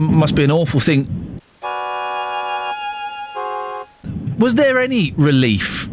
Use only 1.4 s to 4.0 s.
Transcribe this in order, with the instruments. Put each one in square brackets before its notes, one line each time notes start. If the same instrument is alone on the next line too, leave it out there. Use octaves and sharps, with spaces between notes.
[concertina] F#4 B4 D5 [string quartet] G#5 F6
[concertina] F#4 G#4 C5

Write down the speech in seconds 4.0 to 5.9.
Was there any relief